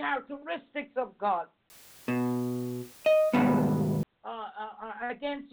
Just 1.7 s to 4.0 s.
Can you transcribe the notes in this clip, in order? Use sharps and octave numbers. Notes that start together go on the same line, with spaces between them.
B2
D#5
D#2 G#2 B2 G3 B3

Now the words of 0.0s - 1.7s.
characteristics of God,